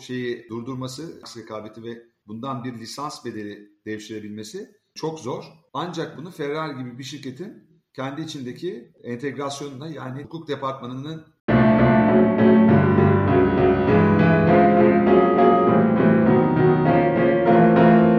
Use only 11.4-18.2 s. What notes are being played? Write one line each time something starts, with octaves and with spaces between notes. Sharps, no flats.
C2 A#2 F3 A3 D4
C2 A#2 F3 A3 D4
A2 F#3 A3 C#4
A2 F#3 A3 C#4
G2 D3 G3
G2 D3 G3
C#2 C#3 F#3
C#2 C#3 F#3
G2 E3 G#3
G2 E3 G#3
C#3 F3 G#3 C4 F4
C#3 F3 G#3 C4 F4
F#3 A#3 C#4 F4 G#4
F#3 A#3 C#4 F4 G#4
A2 E3 G3 C4
A2 E3 G3 C4
D#3 F#3 B3
D#3 F#3 B3
F3 A#3 C#4
F3 A#3 C#4
E3 A3 C4 F4 A#4
E3 A3 C4 F4 A#4